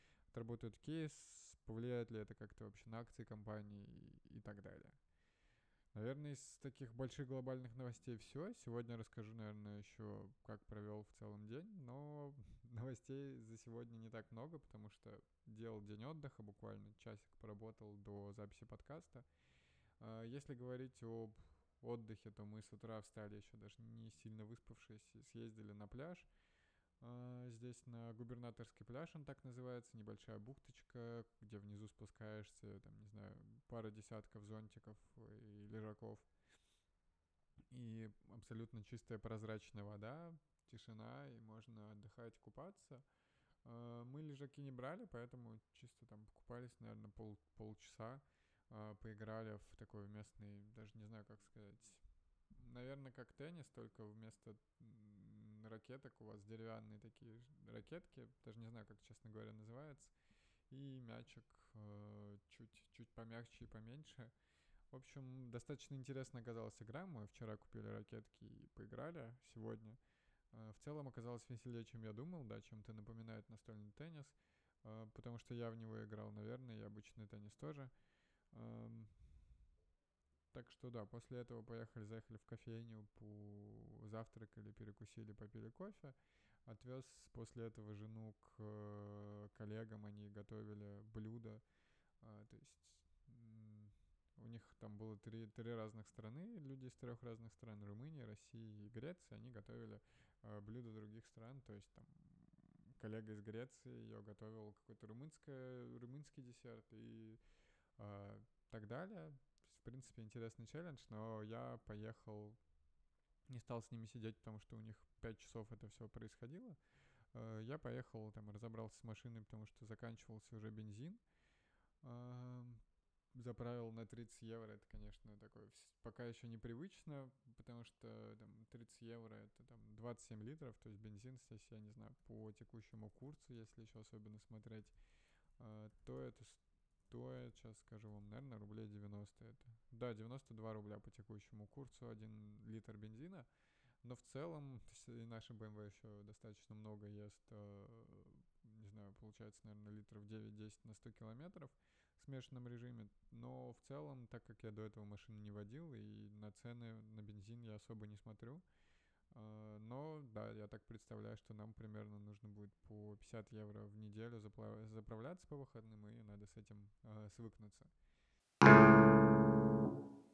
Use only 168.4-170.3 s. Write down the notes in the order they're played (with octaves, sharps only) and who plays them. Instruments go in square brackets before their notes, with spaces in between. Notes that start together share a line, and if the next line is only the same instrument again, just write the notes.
[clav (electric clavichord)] C#2 A2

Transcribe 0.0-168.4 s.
отработают кейс, повлияет ли это как-то вообще на акции компании и, и так далее. Наверное, из таких больших глобальных новостей все. Сегодня расскажу, наверное, еще, как провел в целом день, но новостей за сегодня не так много, потому что делал день отдыха, буквально часик поработал до записи подкаста. А, если говорить об отдыхе, то мы с утра встали еще даже не сильно выспавшись, съездили на пляж— здесь на губернаторский пляж, он так называется, небольшая бухточка, где внизу спускаешься, там, не знаю, пара десятков зонтиков и лежаков. И абсолютно чистая прозрачная вода, тишина, и можно отдыхать, купаться. А, мы лежаки не брали, поэтому чисто там покупались, наверное, пол, полчаса, а, поиграли в такой местный, даже не знаю, как сказать, наверное, как теннис, только вместо ракеток у вас деревянные такие ракетки, даже не знаю, как, честно говоря, называется, и мячик э, чуть, чуть помягче и поменьше. В общем, достаточно интересно оказалась игра. Мы вчера купили ракетки и поиграли сегодня. Э, в целом оказалось веселее, чем я думал, да, чем-то напоминает настольный теннис, э, потому что я в него играл, наверное, и обычный теннис тоже. Эм, так что да, после этого поехали, заехали в кофейню, завтракали, перекусили, попили кофе. Отвез после этого жену к э, коллегам, они готовили блюда. А, то есть У них там было три, три разных страны, люди из трех разных стран, Румынии, России и Греции, они готовили э, блюда других стран, то есть там коллега из Греции ее готовил какой-то румынский, десерт и э, так далее. В принципе, интересный челлендж, но я поехал, не стал с ними сидеть, потому что у них 5 часов это все происходило. Э, я поехал, там, разобрался с машиной, потому что заканчивался уже бензин. Э, заправил на 30 евро, это, конечно, такое пока еще непривычно, потому что там 30 евро это там 27 литров, то есть бензин здесь, я не знаю, по текущему курсу, если еще особенно смотреть, э, то это стоит, сейчас скажу вам, наверное, рублей 90 это. Да, 92 рубля по текущему курсу, 1 литр бензина. Но в целом, и наша BMW еще достаточно много ест, э, не знаю, получается, наверное, литров 9-10 на 100 километров в смешанном режиме. Но в целом, так как я до этого машины не водил, и на цены на бензин я особо не смотрю, но да, я так представляю, что нам примерно нужно будет по 50 евро в неделю заправляться по выходным, и надо с этим э, свыкнуться.